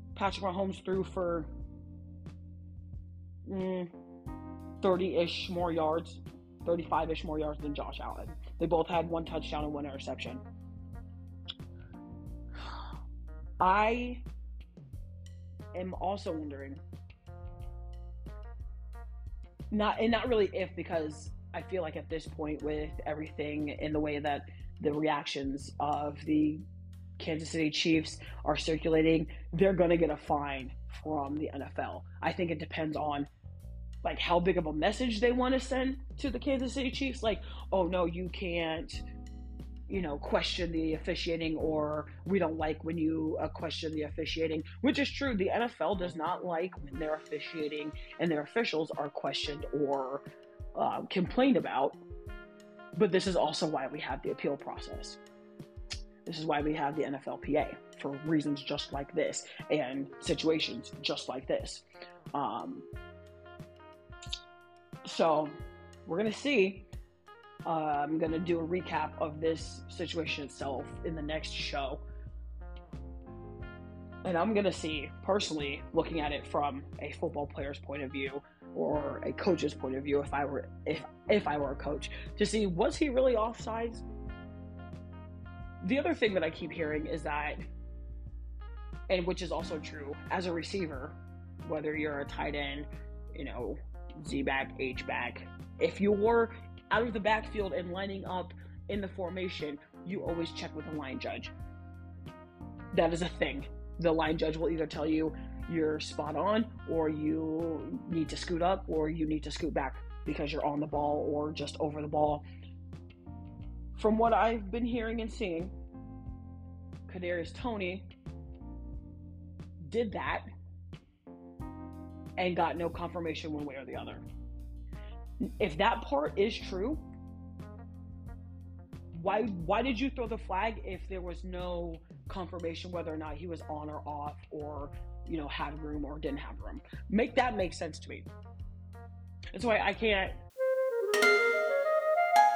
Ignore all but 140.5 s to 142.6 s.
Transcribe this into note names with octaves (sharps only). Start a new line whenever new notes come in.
C5
C5
A#4
G4
G#4
D#5
G#4 F5
A#4
D#5
C#5
D#5
D#5
F5
F5 G#5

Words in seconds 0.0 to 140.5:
Patrick Mahomes threw for 30 mm, ish more yards, 35 ish more yards than Josh Allen. They both had one touchdown and one interception. I am also wondering not and not really if because I feel like at this point with everything in the way that the reactions of the Kansas City Chiefs are circulating, they're going to get a fine from the NFL. I think it depends on like how big of a message they want to send to the Kansas City Chiefs like, "Oh no, you can't you know, question the officiating or we don't like when you uh, question the officiating, which is true. The NFL does not like when their officiating and their officials are questioned or uh, complained about. But this is also why we have the appeal process. This is why we have the NFLPA for reasons just like this and situations just like this. Um, so we're going to see uh, I'm going to do a recap of this situation itself in the next show. And I'm going to see, personally, looking at it from a football player's point of view or a coach's point of view, if I were if if I were a coach, to see was he really offsides? The other thing that I keep hearing is that, and which is also true, as a receiver, whether you're a tight end, you know, Z back, H back, if you're out of the backfield and lining up in the formation, you always check with the line judge. That is a thing. The line judge will either tell you you're spot on, or you need to scoot up, or you need to scoot back because you're on the ball or just over the ball. From what I've been hearing and seeing, Kadarius Toney did that and got no confirmation one way or the other if that part is true, why why did you throw the flag if there was no confirmation whether or not he was on or off or you know, had room or didn't have room. Make that make sense to me. That's why I can't